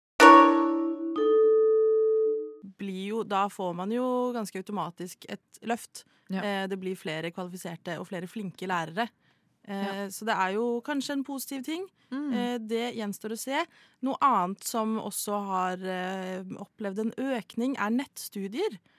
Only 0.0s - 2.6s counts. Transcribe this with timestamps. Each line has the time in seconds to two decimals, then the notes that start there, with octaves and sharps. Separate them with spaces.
0.20 D4 E4 A#4 C#5
1.16 D#4 A4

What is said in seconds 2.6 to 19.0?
blir jo Da får man jo ganske automatisk et løft. Ja. Eh, det blir flere kvalifiserte og flere flinke lærere. Eh, Ja. Så det er jo kanskje en positiv ting. Mm. Eh, det gjenstår å se. Noe annet som også har opplevd en økning, er nettstudier.